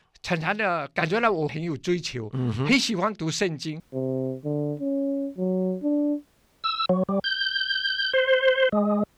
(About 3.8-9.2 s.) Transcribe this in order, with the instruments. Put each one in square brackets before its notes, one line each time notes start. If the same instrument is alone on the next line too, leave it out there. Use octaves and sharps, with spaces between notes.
[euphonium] C3
D3
C#4
F#3
D4
[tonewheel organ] E6
F#3
G3
G6
C5
G#3